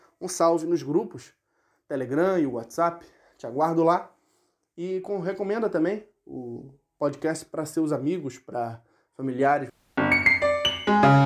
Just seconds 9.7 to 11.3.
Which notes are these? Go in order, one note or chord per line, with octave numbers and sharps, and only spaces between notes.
G1
C#7
C7
D5
F#7
G#3
C#3